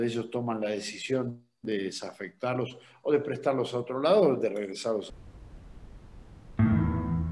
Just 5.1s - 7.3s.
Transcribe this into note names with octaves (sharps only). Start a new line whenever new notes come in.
A2
D#3
E2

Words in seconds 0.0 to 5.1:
ellos toman la decisión de desafectarlos o de prestarlos a otro lado o de regresarlos